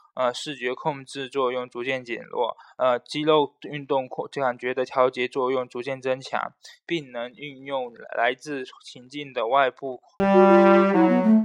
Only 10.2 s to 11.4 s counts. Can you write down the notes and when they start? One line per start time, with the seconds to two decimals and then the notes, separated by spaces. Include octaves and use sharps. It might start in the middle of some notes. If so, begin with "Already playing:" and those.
Already playing: G3
10.33 F#4
10.48 F4
10.94 F#3 E4
11.08 B3
11.23 A3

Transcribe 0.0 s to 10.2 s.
呃视觉控制作用逐渐减弱，呃肌肉运动感觉的调节作用逐渐增强，并能运用来自情境的外部